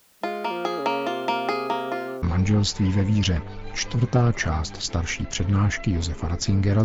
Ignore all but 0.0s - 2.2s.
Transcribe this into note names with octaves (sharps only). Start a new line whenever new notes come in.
G#3 F4
A#3
F3
G#4
C#3
A#3
C3 F4
A#3
G#4
A#3
F4